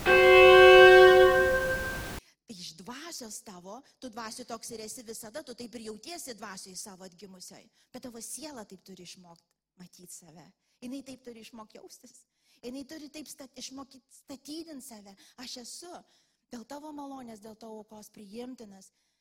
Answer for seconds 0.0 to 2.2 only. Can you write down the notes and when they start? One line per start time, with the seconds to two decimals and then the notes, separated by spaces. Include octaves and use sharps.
0.07 F#4 C5